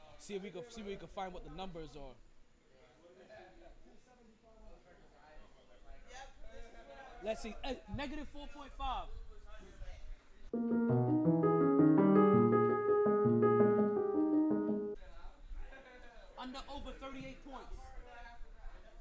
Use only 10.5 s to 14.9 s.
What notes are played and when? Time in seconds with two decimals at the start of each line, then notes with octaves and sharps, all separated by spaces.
10.53 A#3
10.71 A#3
10.89 B2
11.08 D#4
11.25 E3
11.43 G#4
11.61 C#4
11.79 D#3
11.98 G3
12.15 G#4
12.33 A#2
12.52 G#4
12.69 G#4
12.88 G#4
13.06 G#3
13.24 A#2
13.42 G#4
13.60 G#3
13.78 G#3
13.96 G4
14.14 D#4
14.33 D#4
14.50 G#3
14.69 G#3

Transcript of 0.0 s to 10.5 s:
See if we could see if we could find what the numbers are. Let's see. Eh, negative 4.5.